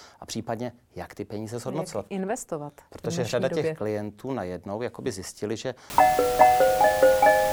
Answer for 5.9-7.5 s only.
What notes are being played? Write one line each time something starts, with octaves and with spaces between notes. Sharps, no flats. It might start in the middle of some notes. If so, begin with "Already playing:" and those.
D#5 F#5 A#5
B4
D#5 F#5 A#5
C5
D#5 G#5
C5
D#5 G#5